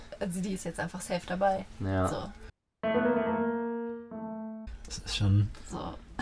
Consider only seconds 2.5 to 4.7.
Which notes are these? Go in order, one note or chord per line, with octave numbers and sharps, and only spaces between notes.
A3
B3
A#3
A3
A#3
A3